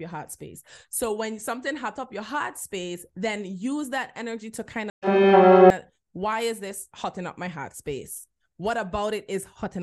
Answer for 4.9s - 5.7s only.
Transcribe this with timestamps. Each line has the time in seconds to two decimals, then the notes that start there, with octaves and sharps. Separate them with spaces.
5.05 G3
5.34 F#3